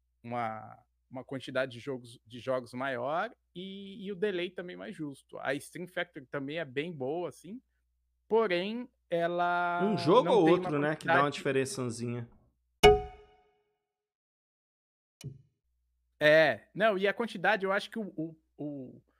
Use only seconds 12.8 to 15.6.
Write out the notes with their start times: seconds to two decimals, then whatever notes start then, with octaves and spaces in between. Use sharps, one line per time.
12.84 G#4 F#5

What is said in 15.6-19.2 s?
É, não, e a quantidade, eu acho que o, o, o,